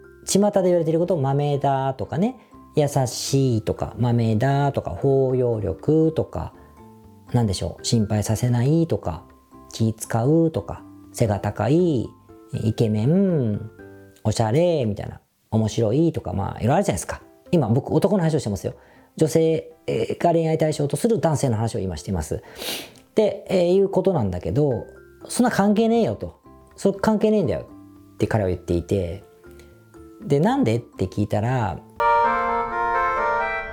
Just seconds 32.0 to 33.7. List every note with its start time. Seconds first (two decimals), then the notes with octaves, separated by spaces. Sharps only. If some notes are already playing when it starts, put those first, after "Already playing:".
Already playing: A#4 D5
32.23 A#3 A4 C5
32.47 A4
32.71 F4 A#4
32.94 A4 C5
33.16 A3 A#4 D5
33.40 E5 G5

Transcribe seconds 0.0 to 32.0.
巷で言われてることを豆だとかね優しいとか豆だとか包容力とか何でしょう心配させないとか気使うとか背が高いイケメンおしゃれみたいな。面白いとかまあいろいろあるじゃないですか。今僕男の話をしてますよ。女性が恋愛対象とする男性の話を今しています。って、いうことなんだけどそんな関係ねえよと。それ関係ねえんだよ。って彼は言っていて。でなんでって聞いたら